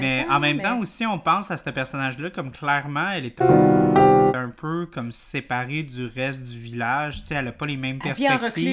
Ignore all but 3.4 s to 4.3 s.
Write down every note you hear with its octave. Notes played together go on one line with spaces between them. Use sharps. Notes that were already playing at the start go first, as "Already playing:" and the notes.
Already playing: C3 F4 F#4
D#3 G3 B3
C3 G4